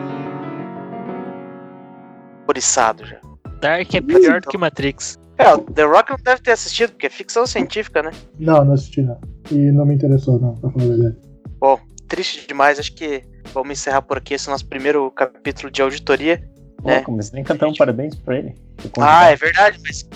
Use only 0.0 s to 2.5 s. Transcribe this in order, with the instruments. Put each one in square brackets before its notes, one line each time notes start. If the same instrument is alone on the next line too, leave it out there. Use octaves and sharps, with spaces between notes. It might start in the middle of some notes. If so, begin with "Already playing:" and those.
Already playing: [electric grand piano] C#3 [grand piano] F#3 D4
[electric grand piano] D3 [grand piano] A#3
[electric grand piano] C#3 [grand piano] F#3
[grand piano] E4
[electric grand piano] F#3 [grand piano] A#3
[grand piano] C#3
[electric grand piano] G3 [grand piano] A#3
[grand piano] F#3 [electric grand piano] B3
[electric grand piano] C#4
C#4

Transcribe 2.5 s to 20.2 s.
oriçado já. Dark é pior do que Matrix. É, o The Rock não deve ter assistido, porque é ficção científica, né? Não, não assisti não. E não me interessou não, pra falar a verdade. Bom, triste demais, acho que vamos encerrar por aqui esse nosso primeiro capítulo de auditoria. É. Pô, mas nem cantar um parabéns pra ele. Ah, é verdade, mas